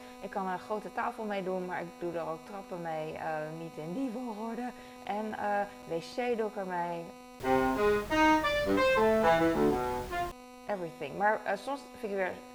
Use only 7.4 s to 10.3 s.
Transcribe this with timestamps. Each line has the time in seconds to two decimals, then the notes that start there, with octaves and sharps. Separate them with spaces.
7.44 C3
7.76 G#3
8.11 D#4
8.44 D5
8.66 G2
8.77 C5
8.97 A3
9.24 E3
9.39 E3
9.54 D2
9.71 B2
10.11 F4